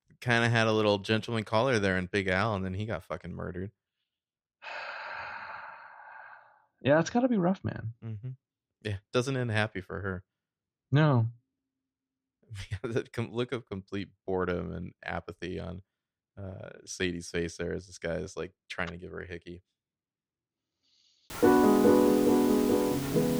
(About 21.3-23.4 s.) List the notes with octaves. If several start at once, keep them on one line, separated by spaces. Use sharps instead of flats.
B3 D4 F#4 B4
G#3
B3 D4 F#4 B4
G#3
B3 D4 F#4 B4
G#3
B3 D4 F#4 B4
C#3
E3 G#3 B3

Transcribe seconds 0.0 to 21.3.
kind of had a little gentleman caller there in Big Al, and then he got fucking murdered. yeah, it's got to be rough, man. Mm-hmm. Yeah, doesn't end happy for her. No. that look of complete boredom and apathy on uh, Sadie's face there as this guy is like trying to give her a hickey.